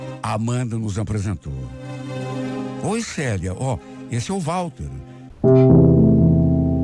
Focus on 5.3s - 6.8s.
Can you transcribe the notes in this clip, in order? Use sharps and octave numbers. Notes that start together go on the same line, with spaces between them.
C3
E2
A3
E2